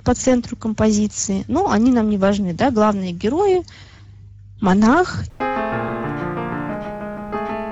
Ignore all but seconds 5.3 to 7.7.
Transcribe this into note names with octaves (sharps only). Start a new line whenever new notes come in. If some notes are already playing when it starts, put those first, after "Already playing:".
C4 G#4
A3
A#2
A#2
D3
F3
A#3
D3
G#3
G#3
G#3
G#3
A3 G#4
A3